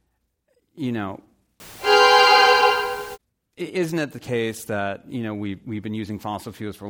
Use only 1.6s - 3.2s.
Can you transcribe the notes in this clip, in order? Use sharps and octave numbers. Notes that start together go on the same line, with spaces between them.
G#4 B4 G5 C6 F6 G6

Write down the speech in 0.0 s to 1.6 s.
you know,